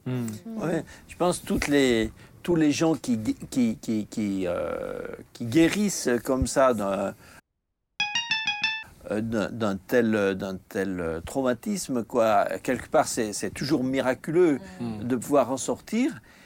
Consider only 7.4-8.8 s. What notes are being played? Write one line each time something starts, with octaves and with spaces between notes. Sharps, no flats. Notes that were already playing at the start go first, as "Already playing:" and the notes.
G#5
A#5
A5
G#5
A5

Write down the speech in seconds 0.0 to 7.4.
Mmh. Ouais, je pense que toutes les, tous les gens qui, qui, qui, qui, euh, qui guérissent comme ça d'un